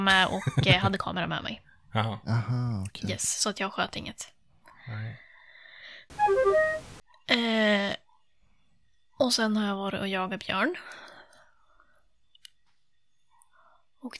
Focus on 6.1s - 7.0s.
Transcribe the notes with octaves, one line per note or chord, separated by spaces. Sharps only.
G#5
G4
C5
G4
D#5